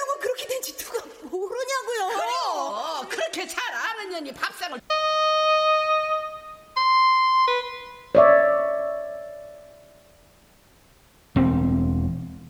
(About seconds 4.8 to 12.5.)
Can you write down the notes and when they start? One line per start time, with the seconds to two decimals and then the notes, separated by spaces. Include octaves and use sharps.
4.90 D#5
6.77 C6
7.48 B4
8.15 C#5 D5 E5
11.36 E1 C4